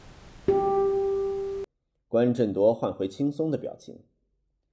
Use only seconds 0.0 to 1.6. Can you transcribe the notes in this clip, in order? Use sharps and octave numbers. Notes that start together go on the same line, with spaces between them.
G4